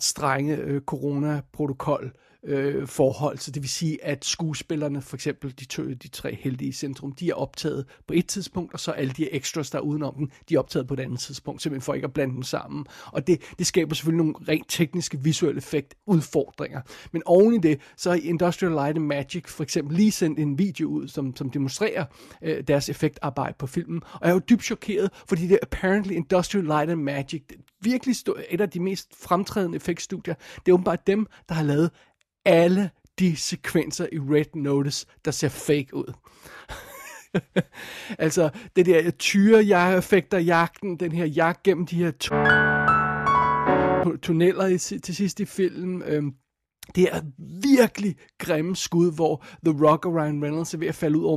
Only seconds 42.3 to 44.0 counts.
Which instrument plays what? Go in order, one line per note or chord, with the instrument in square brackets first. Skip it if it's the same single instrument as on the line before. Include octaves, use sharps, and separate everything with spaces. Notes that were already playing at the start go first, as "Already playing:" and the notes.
Already playing: [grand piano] D2 D3 A3 D4
G#6
F#6
E6
C#6
B5
C#6
E2 D3 F#3 C#4